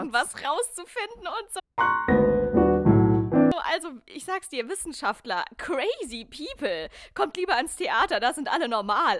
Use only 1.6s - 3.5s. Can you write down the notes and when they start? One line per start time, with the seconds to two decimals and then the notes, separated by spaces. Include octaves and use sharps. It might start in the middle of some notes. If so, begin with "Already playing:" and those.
1.78 A#5 C6 C#6 F#6
2.08 G#1 D2 B3 A#6
2.53 D#1 B3 D4 F#4
2.85 B1 A2 F#3
3.32 E3 C4 D4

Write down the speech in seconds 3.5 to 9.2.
Also, ich sag's dir, Wissenschaftler, crazy people. Kommt lieber ans Theater, da sind alle normal.